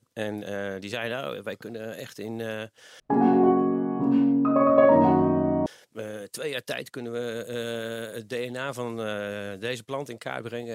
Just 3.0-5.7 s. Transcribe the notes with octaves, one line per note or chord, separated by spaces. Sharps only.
C#3 F#3 A#3 G#4 G#5
F#4 F#5
F#4 F#5
F#4 F#5
C#3 A#3
D#5 D#6
C#5 C#6
D#5 D#6
C#5 C#6
F#2 D#3 A#3 A#4 A#5
F#4 F#5
D#4 D#5